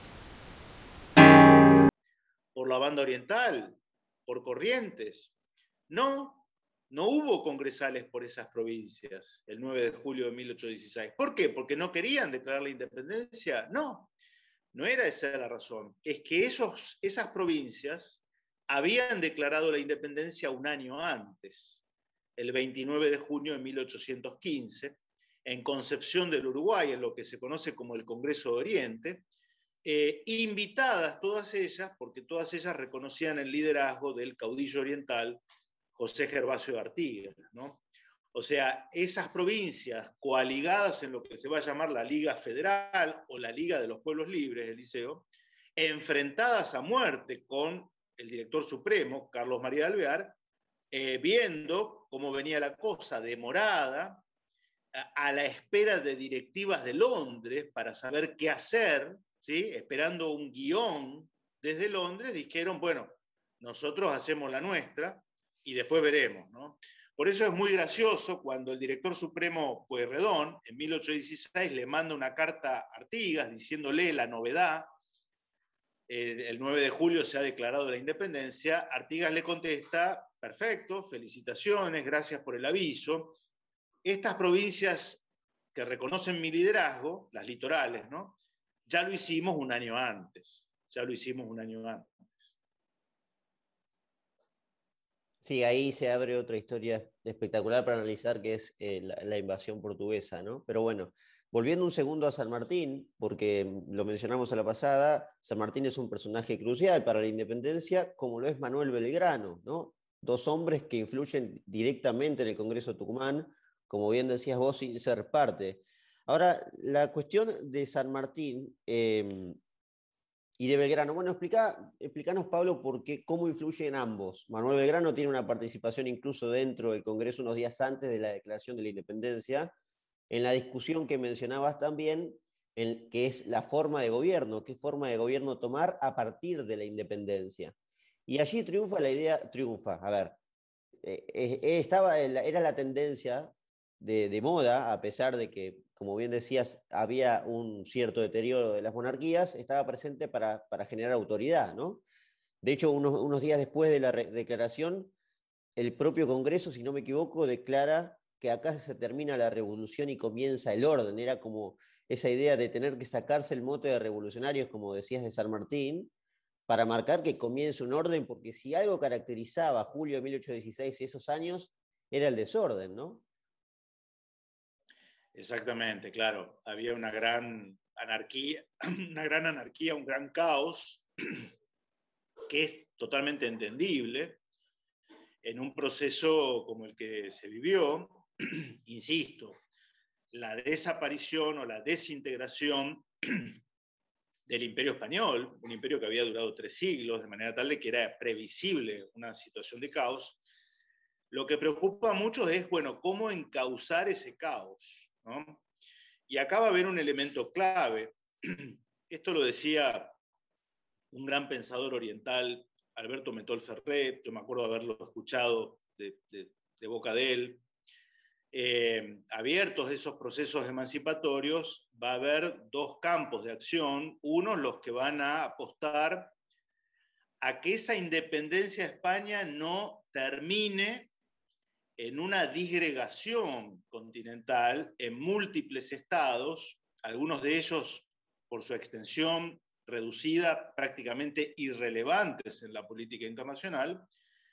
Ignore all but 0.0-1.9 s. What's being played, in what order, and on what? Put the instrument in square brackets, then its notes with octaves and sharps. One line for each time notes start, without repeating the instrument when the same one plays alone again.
[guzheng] F#2 D#3 G#3 G4